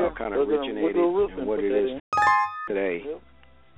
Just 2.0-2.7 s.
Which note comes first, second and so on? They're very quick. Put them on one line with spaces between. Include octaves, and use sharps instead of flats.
D#6 G#5 A6 C6